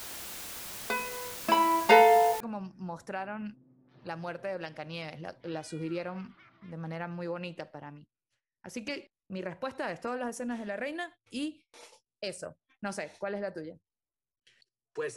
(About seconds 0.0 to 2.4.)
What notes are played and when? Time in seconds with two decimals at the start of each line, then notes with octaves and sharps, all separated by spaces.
0.90 B4
1.48 E4 B5
1.89 A4 B4 F5 A#5